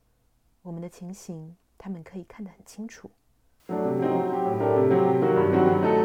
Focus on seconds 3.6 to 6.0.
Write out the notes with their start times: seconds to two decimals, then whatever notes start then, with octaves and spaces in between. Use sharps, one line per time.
3.69 F#3 A3 D4
3.84 C3
3.99 F#3 C4 D#4
4.15 F#3
4.30 C4 G4
4.45 A2
4.60 A3 D4 G4 A#4
4.76 C3
4.91 F#3 C4 G4
5.06 C3
5.22 D#3 F#3 A#3 F#4
5.36 G2
5.52 D#3 F#3 C4 F#4
5.67 F#3
5.82 A3 D#4 A4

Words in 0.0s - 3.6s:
我们的情形，他们可以看得很清楚。